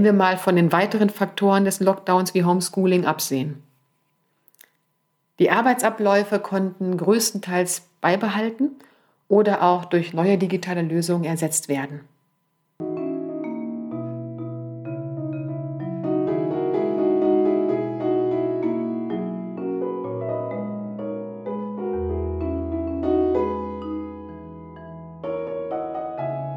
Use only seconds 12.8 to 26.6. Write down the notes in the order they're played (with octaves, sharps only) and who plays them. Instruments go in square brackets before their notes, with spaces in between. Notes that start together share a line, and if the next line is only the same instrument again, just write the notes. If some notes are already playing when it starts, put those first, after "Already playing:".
Already playing: [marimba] E3 [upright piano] D#4 E4 F#4 G#4
[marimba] C#4 [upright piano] E4
[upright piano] D#4
[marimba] A#3
[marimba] B2 [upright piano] E4
[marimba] B2 [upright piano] E4
[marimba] C#3 [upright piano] E4
[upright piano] D#4
[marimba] C#3
[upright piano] E4
[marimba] F#3 [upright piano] E4
[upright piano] D#4 F#4
[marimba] D#3 [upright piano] E4 G#4
[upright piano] F#4 A#4
[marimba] G#3 [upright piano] E4 G#4
[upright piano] D#4 F#4
[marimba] G#3 [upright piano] D#4 F#4
[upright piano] E4 G#4
[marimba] B2 [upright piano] E4 G#4
[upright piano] D#4 F#4
[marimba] B2
[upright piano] E4
[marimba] A#3 [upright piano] E4
[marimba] F#3 [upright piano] E4 G#4
[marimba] C#4 [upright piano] F#4 A#4
[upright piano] G#4 B4
[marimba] A#2 [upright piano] A#4 C#5
[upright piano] E5
B4 D#5
[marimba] G#3 [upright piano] B4 D#5
[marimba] D#4 [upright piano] A#4 C#5
[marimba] G#3 [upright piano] G#4 B4
[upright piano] F#4 A#4
[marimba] E2
[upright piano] E4 G#4
[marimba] C#4 [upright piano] E4
[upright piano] E4
[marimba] C#4
[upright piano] D#4 F#4
[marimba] G#3 [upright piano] G#4 B4
[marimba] D#4
E3
E3
[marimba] E4 [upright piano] A#4 C#5
[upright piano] A#4 C#5
[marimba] E4 [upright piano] D#5 F#5
[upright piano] D#5 F#5
[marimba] C#3 [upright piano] E5 G#5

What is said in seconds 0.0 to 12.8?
wir mal von den weiteren Faktoren des Lockdowns wie Homeschooling absehen. Die Arbeitsabläufe konnten größtenteils beibehalten oder auch durch neue digitale Lösungen ersetzt werden.